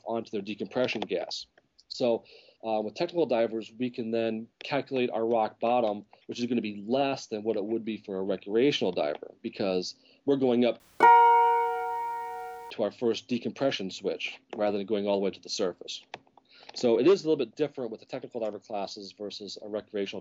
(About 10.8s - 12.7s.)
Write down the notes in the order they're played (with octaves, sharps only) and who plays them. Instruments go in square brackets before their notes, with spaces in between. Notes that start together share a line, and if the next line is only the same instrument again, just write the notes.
[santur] A#4 F#5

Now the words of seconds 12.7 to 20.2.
to our first decompression switch rather than going all the way to the surface. So it is a little bit different with the technical diver classes versus a recreational